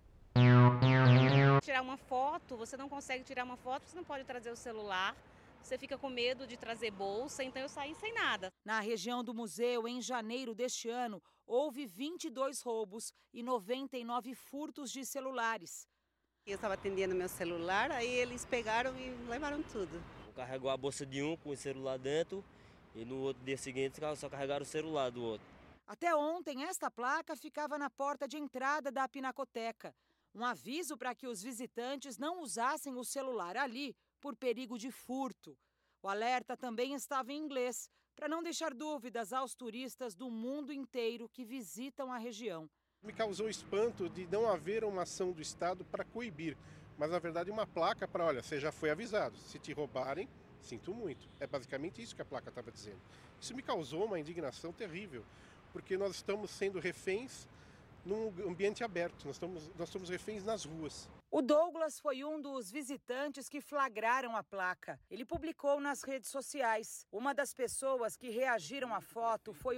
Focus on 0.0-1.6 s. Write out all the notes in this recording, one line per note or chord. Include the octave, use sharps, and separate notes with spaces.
B2
C3
B2
C3
C#3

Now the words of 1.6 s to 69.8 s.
tirar uma foto, você não consegue tirar uma foto, você não pode trazer o celular. Você fica com medo de trazer bolsa, então eu saí sem nada. Na região do museu, em janeiro deste ano, houve 22 roubos e 99 furtos de celulares. Eu estava atendendo meu celular, aí eles pegaram e levaram tudo. Carregou a bolsa de um com o celular dentro e no outro dia seguinte só carregaram o celular do outro. Até ontem, esta placa ficava na porta de entrada da Pinacoteca. Um aviso para que os visitantes não usassem o celular ali por perigo de furto. O alerta também estava em inglês, para não deixar dúvidas aos turistas do mundo inteiro que visitam a região. Me causou espanto de não haver uma ação do Estado para coibir, mas na verdade uma placa para, olha, você já foi avisado, se te roubarem, sinto muito. É basicamente isso que a placa estava dizendo. Isso me causou uma indignação terrível, porque nós estamos sendo reféns num ambiente aberto, nós estamos, nós somos reféns nas ruas. O Douglas foi um dos visitantes que flagraram a placa. Ele publicou nas redes sociais. Uma das pessoas que reagiram à foto foi